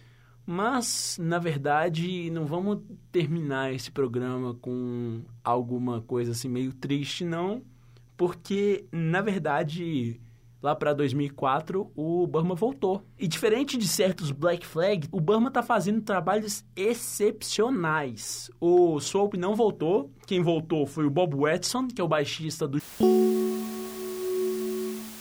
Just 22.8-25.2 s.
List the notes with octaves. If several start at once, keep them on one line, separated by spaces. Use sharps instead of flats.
A3 F#4